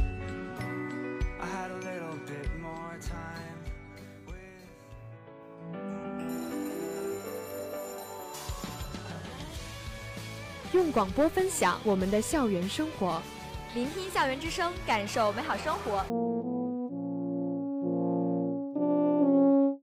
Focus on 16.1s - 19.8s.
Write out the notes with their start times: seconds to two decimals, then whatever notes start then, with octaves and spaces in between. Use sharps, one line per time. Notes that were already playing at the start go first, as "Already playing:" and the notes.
Already playing: A2 F3 A#3
16.43 B3
16.89 A#2 F3 C#4
17.82 A#2 F3
18.74 C3 F3 D4
19.21 C#4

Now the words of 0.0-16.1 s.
I had a little bit more time with 用广播分享我们的校园生活。聆听校园之声，感受美好生活。